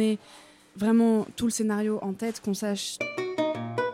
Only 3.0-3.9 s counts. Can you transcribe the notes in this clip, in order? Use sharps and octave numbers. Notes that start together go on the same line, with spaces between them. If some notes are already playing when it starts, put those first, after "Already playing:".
D5
F#4
D#4
A#2
B4